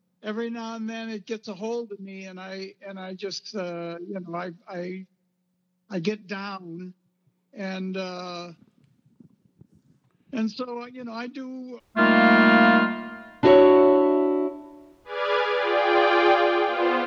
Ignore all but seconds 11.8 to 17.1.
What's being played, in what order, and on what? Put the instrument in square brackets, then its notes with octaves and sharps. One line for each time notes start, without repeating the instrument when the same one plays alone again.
[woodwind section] D#3 G3 A3 A#3 F4
[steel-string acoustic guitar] D4 E4 F#4 G#4 C#5 E5
[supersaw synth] G#4 B4 D5 D6 F6 G#6
F4 G#4 D5 G5
B3 F4 C5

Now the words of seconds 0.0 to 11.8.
every now and then it gets a hold of me, and I and I just uh, you know I I I get down, and uh, and so you know I do